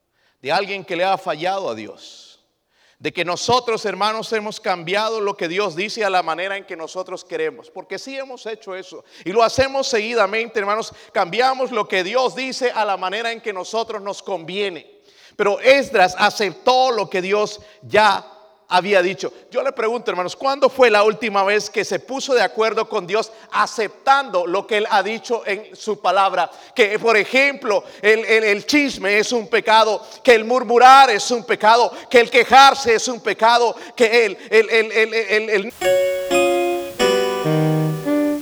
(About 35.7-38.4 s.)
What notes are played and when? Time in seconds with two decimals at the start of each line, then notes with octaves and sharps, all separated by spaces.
35.82 F#4 C#5
36.31 C#4 F4 D#6
37.00 G3 B3 F#4 B4
37.45 D#3
38.06 D4